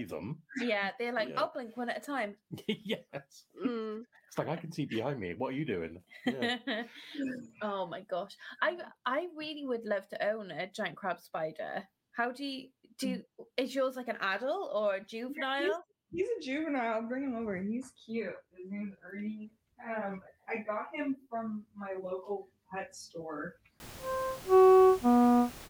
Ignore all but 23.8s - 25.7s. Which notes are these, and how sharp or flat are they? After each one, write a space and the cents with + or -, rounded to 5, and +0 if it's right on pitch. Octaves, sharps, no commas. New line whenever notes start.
C5 +0
F#4 +25
B3 -30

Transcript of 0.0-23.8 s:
them. Yeah, they're like, Yeah. I'll blink one at a time. yes, mm, it's like I can see behind me. What are you doing? Yeah. oh my gosh. I I really would love to own a giant crab spider. How do you do is yours like an adult or a juvenile? He's a juvenile. Bring him over. He's cute. His name's Ernie. Um, I got him from my local pet store.